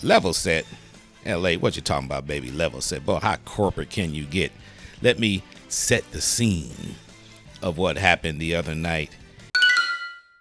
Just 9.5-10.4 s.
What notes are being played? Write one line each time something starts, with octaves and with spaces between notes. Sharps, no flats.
F#6
F#7
B6
F6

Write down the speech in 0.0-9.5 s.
Level set, LA. What you talking about, baby? Level set. Boy, how corporate can you get? Let me set the scene of what happened the other night